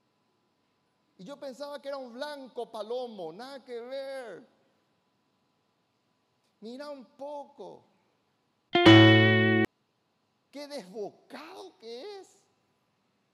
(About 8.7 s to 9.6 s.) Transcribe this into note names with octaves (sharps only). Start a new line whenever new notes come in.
F4
A2 F#4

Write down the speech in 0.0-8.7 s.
Y yo pensaba que era un blanco palomo, nada que ver. Mira un poco,